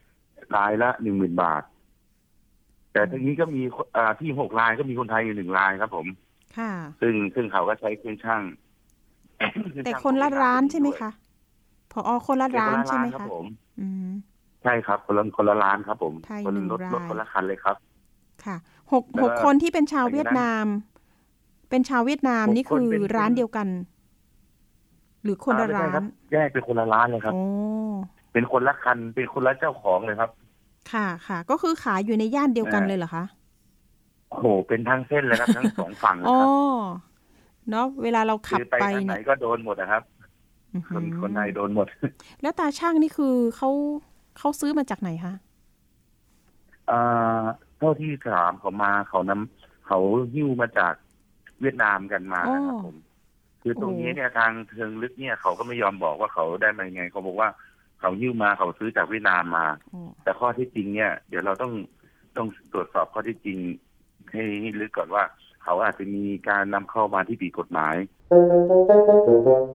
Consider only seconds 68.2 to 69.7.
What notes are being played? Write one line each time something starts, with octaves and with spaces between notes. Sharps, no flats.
F3
F3
F#3
G#3
G#3
A#2
C3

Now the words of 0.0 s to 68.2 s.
รายละหนึ่งหมื่นบาทแต่ทีนี้ก็มีอ่าที่หกรายก็มีคนไทยอยู่หนึ่งรายครับ ผมค่ะ ซึ่งซึ่งเขาก็ใช้เครื่องช่างแต่คนละร้านใช่ไหมคะพอคนละเป็นร้าคนนละใช่ร้าไหมนครับคะผมอืมใช่ครับ คนละคนละร้านครับ ผมไทยคนหนึ่งรถรถรายคนละคันเลยครับค่ะหกแล้วหกคนที่เป็นชาวหลังจากนั้นเวียดนามเป็นชาวเวียดนามหกนี่คนคือเป็นร้านเดียวกันหรือคนละอ่ไม่ร้าใช่นบแยกเป็นคนละร้านเลยครับโอ้เป็นคนละคัน เป็นคนละเจ้าของเลยครับค่ะค่ะ ก็คือขายอยู่ในย่านเดียวกันอ่าเลยเหรอคะโอ้โหเป็นทั้งเส้นเลยครับ ทั้งสองฝั่งเลยอ๋อครับเนาะเวลาเราขับคือไปไปทางไหนเนี่ยก็โดนหมดนะครับอื้อคหืนอคนไทยโดนหมดแล้วตาช่างนี่คือเขาเขาซื้อมาจากไหนคะอ่าเท่าที่ถามเขามาเขานำเขาหิ้วมาจากเวียดนามกันมานะครับผมคือตรงนี้เนี่ยทางเชิงลึกเนี่ยเขาก็ไม่ยอมบอกว่าเขาได้มายังไงเขาบอกว่าเขาหิ้วมาเขาซื้อจากเวียดนามมาอ๋อแต่ข้อที่จริงเนี่ย เดี๋ยวเราต้องต้องตรวจสอบข้อที่จริงให้ให้ลึกก่อนว่าเขาอาจจะมีการนำเข้ามาที่ผิดกฎหมาย